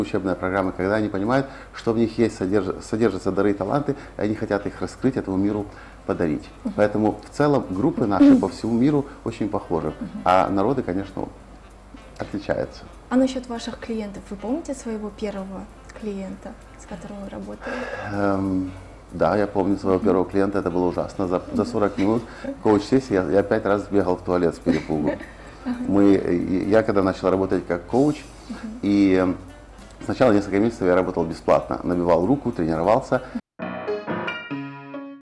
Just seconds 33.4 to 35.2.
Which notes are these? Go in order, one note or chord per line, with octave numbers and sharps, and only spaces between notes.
F#1 B1
G#3 G#4
A1 D#2 G#2 F3
F6 A#6 D7 F7
C#3
C#4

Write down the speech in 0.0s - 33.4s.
учебные программы, когда они понимают, что в них есть, содерж- содержатся дары и таланты, и они хотят их раскрыть, этому миру подарить. Поэтому в целом группы наши по всему миру очень похожи, а народы, конечно, отличаются. А насчет ваших клиентов, вы помните своего первого клиента, с которым вы работали? Эм, да, я помню своего первого клиента, это было ужасно. За, за 40 минут коуч-сессии я, я пять раз бегал в туалет с перепугу. Мы, я когда начал работать как коуч, и сначала несколько месяцев я работал бесплатно, набивал руку, тренировался,